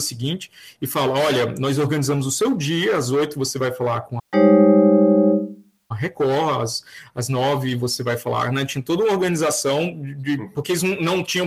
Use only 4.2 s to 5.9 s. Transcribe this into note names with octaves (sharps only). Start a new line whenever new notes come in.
G3 G#3 D#4 G4 C5 C#5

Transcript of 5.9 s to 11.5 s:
a Record, às, nove você vai falar, né, tinha toda uma organização, de, porque eles não tinham,